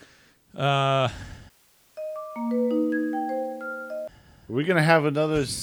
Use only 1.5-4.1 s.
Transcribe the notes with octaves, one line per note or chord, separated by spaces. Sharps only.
D#5
D6
A#3
B4
D#4
G#6
G5
C5
F6
D#5